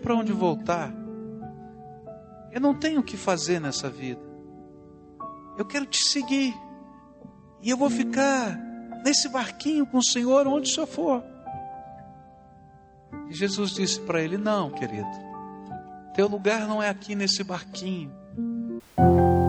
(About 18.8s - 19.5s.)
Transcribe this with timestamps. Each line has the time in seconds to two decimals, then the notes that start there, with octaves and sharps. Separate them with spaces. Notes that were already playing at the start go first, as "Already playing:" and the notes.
18.98 F2 C3 F3 F#5
19.18 G5